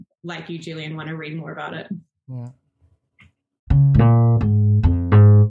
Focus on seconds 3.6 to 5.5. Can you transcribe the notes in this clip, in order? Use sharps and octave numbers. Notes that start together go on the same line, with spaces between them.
C#3
G#2
A#2
G#2
F2
G#2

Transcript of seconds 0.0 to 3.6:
like you julian want to read more about it yeah